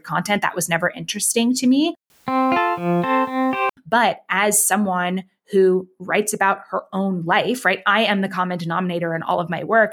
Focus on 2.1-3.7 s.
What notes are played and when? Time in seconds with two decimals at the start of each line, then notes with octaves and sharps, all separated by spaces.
2.28 C4
2.52 F4 A4
2.77 F3
3.04 C4 A4 C5
3.27 C4
3.53 G4 C5